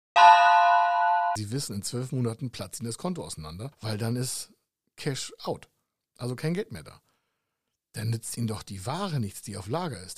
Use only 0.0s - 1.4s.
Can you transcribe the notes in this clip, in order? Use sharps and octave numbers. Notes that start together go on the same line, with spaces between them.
F5 A5 B5 C6 F#6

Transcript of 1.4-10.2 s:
Sie wissen, in zwölf Monaten platzt Ihnen das Konto auseinander, weil dann ist Cash out. Also kein Geld mehr da. Dann nützt Ihnen doch die Ware nichts, die auf Lager ist.